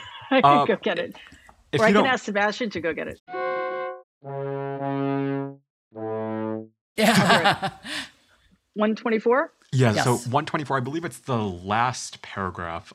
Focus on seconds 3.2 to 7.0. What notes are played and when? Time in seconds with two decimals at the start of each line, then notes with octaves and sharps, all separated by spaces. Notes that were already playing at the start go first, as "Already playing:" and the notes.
3.31 F#4 C5
4.25 C#3
4.79 C#3
5.95 A2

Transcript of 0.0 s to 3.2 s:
I can Uh, go get it. If Or I you can don't, ask Sebastian to go get it.